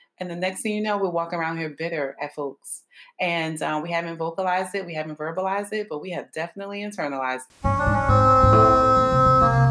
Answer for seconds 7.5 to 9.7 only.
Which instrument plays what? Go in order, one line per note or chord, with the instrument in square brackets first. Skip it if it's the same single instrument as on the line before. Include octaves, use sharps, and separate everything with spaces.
[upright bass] G2 [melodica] C#4
[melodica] D4
[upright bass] G#2
[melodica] C#4
[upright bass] G#2 [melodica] C4
[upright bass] G#2
A2
A#2
C3
C3
[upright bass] C3 [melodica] A#3